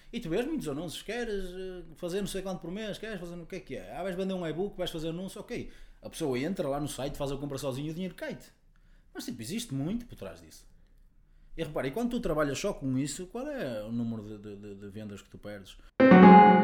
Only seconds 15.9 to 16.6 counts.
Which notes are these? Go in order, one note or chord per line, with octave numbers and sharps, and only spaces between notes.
C4
F#3
G#3